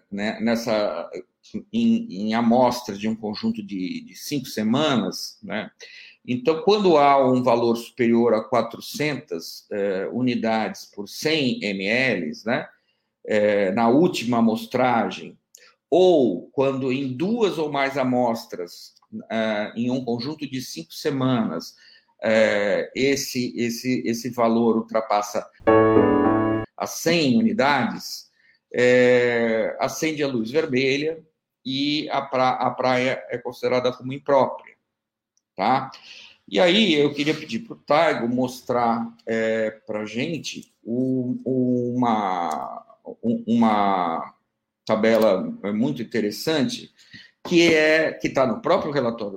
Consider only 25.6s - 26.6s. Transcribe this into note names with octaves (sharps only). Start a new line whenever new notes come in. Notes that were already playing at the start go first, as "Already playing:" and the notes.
A2 A4 C#5
G#3 B3 D4
A2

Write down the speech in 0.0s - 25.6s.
né, nessa em, em, amostras de um conjunto de, de cinco semanas, né? Então, quando há um valor superior a 400 é, unidades por 100 ml, né, na última amostragem, ou quando em duas ou mais amostras, em um conjunto de cinco semanas, é, esse, esse, esse valor ultrapassa